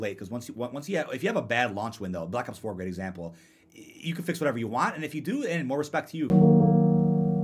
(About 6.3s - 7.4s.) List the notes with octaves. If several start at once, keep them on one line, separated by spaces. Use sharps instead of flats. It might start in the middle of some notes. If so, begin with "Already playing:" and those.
Already playing: D#3 F#3 A#3
A#3
A#3